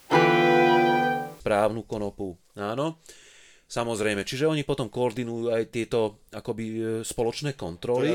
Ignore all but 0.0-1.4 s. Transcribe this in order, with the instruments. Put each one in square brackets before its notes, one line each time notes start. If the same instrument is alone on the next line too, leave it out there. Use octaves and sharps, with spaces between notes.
[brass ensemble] D2 B3 G5 [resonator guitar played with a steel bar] D3 E3 G4 [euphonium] F4 [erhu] B4